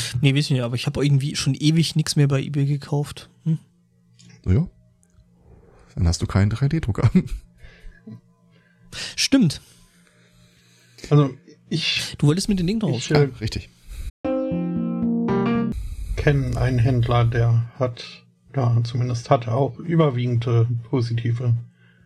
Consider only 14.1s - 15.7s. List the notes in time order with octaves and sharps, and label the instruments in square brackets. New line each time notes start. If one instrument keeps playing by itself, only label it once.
[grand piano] C4 [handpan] D#4
[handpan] F3
A#3
A#3
[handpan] C3 [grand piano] G3
[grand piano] A#3
[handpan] G3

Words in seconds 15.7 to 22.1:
Kenne einen Händler, der hat, ja, zumindest hatte auch überwiegend äh, positive